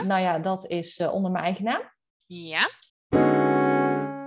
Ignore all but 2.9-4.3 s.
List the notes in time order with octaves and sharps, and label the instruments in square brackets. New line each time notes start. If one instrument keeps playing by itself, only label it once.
[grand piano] D3 G#3 [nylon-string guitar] B3 D#4 [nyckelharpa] C#4 [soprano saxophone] F#4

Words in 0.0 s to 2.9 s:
Nou ja, dat is uh, onder mijn eigen naam. Ja.